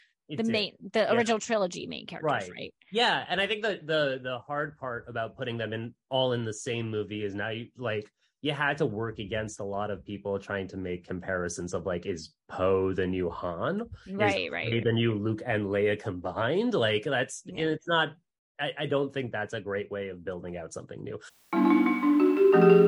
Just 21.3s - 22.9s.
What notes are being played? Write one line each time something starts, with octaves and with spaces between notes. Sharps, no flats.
G3 B3 D4 E4
E4
D#4
D#4
D4
F#4
G4
F3 A3 C#4 G#4
G4
G#4